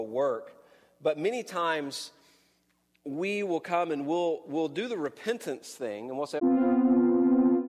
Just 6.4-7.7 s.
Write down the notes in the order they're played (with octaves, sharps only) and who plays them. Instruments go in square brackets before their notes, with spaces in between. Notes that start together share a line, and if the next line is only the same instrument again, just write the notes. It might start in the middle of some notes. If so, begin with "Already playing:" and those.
[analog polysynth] B3 C4 F4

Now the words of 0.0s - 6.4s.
a work, but many times we will come and we'll we'll do the repentance thing, and we'll say,